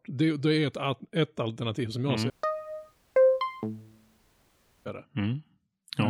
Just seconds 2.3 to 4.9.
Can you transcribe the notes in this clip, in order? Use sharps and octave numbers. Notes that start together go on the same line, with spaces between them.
D#5
C5
C6
A2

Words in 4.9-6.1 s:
ser det. Mm. Ja.